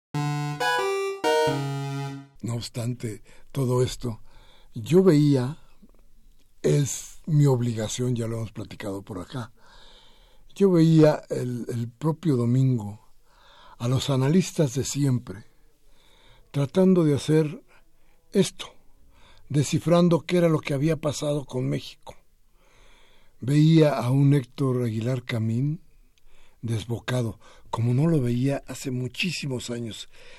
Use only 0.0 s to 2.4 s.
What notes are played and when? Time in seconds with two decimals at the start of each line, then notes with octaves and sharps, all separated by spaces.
0.14 D3
0.60 B4 F#5 G#5
0.79 G4
1.24 D#4 A#4 F#5
1.47 C#3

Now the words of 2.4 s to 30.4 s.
obstante todo esto, yo veía, es mi obligación, ya lo hemos platicado por acá, yo veía el propio domingo a los analistas de siempre, tratando de hacer esto, descifrando qué era lo que había pasado con México. Veía a un Héctor Aguilar Camín desbocado, como no lo veía hace muchísimos años,